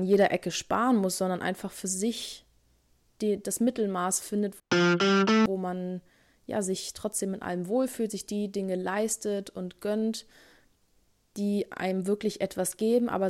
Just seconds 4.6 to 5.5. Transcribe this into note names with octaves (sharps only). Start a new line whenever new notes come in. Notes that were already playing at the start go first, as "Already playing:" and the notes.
F3
G3
A3